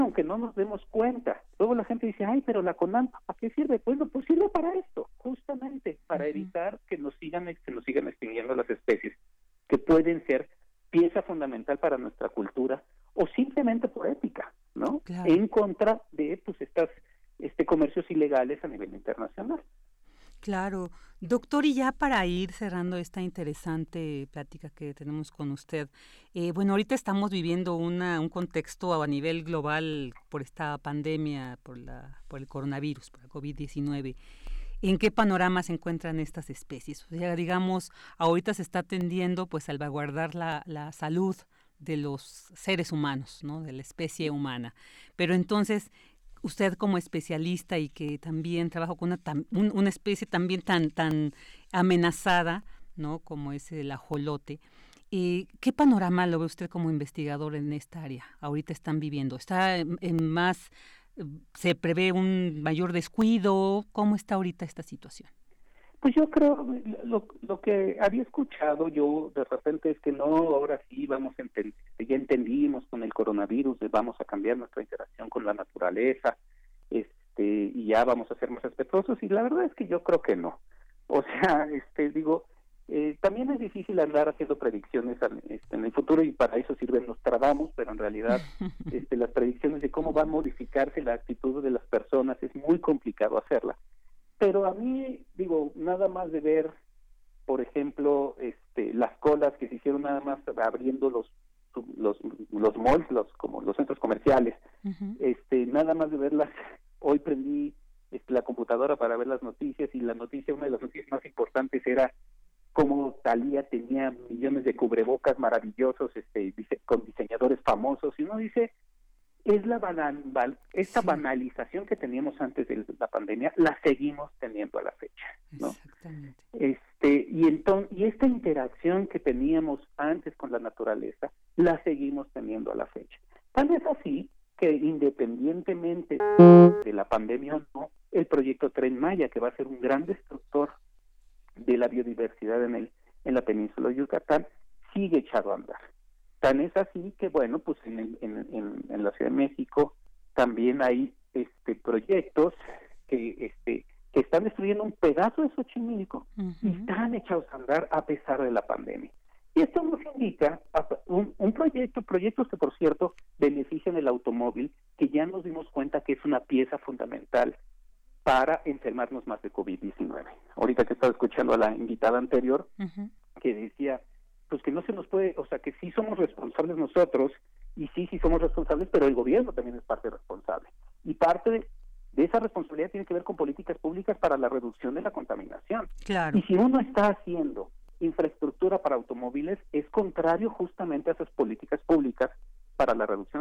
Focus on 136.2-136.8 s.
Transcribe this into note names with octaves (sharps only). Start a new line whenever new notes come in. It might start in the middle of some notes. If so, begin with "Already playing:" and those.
Already playing: G#3
F3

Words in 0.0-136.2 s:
aunque no nos demos cuenta. Luego la gente dice, ay, pero la CONAM, ¿para qué sirve? Bueno, pues sirve para esto, justamente, para evitar que nos sigan, que nos sigan extinguiendo las especies, que pueden ser pieza fundamental para nuestra cultura, o simplemente por ética, ¿no? En contra de pues estas este comercios ilegales a nivel internacional. Claro. Doctor, y ya para ir cerrando esta interesante plática que tenemos con usted, eh, bueno, ahorita estamos viviendo una, un contexto a nivel global por esta pandemia, por, la, por el coronavirus, por la COVID-19. ¿En qué panorama se encuentran estas especies? O sea, digamos, ahorita se está tendiendo pues a salvaguardar la, la salud de los seres humanos, ¿no? de la especie humana. Pero entonces, usted como especialista y que también trabaja con una, una especie también tan, tan amenazada, ¿no? Como es el ajolote. Eh, ¿Qué panorama lo ve usted como investigador en esta área? Ahorita están viviendo. ¿Está en, más, se prevé un mayor descuido? ¿Cómo está ahorita esta situación? Pues yo creo, lo, lo que había escuchado yo de repente es que no, ahora sí vamos a entender, ya entendimos con el coronavirus, vamos a cambiar nuestra interacción con la naturaleza, este, y ya vamos a ser más respetuosos, y la verdad es que yo creo que no. O sea, este, digo, eh, también es difícil andar haciendo predicciones este, en el futuro y para eso sirven los tradamos, pero en realidad este, las predicciones de cómo va a modificarse la actitud de las personas es muy complicado hacerla pero a mí, digo, nada más de ver, por ejemplo, este, las colas que se hicieron nada más abriendo los los los malls, los como los centros comerciales, este, nada más de verlas. Hoy prendí este, la computadora para ver las noticias y la noticia, una de las noticias más importantes era cómo Talía tenía millones de cubrebocas maravillosos, este, con diseñadores famosos y uno dice es la banal, esta banalización que teníamos antes de la pandemia la seguimos teniendo a la fecha no Exactamente. este y entonces y esta interacción que teníamos antes con la naturaleza la seguimos teniendo a la fecha. Tal vez así que independientemente